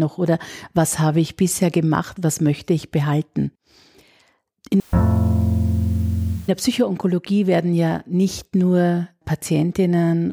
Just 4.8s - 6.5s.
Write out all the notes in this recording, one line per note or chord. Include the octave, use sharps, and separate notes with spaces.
F2 A2